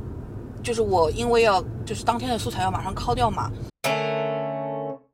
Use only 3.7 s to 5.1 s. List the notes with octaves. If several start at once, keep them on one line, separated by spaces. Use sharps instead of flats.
D3 A3 C#4 A#4